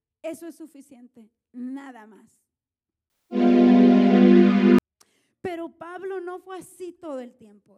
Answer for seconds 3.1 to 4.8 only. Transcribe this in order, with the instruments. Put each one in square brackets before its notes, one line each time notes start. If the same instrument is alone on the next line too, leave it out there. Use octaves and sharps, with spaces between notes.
[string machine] G3 G#3 B3 F4